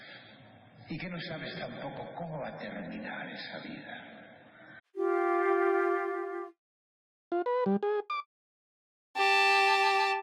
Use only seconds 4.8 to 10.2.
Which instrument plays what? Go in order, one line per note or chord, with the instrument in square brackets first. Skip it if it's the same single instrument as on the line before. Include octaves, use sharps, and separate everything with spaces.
[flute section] F4 G4
[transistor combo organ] F4
B4
G3
G#4
D6
[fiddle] G4 A5